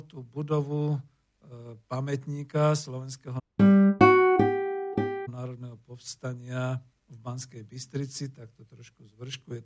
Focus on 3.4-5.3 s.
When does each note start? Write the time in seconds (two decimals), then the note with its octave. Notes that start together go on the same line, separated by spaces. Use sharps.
3.59 G3
4.01 F#4
4.39 G4
4.97 G4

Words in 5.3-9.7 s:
národného povstania v Banskej Bystrici, tak to trošku zvrškuje,